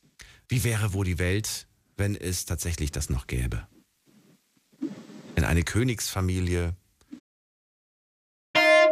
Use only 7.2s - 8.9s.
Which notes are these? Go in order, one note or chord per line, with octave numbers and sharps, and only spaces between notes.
D#4 F4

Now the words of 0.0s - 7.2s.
wie wäre wohl die Welt, wenn es tatsächlich das noch gäbe? In eine Königsfamilie.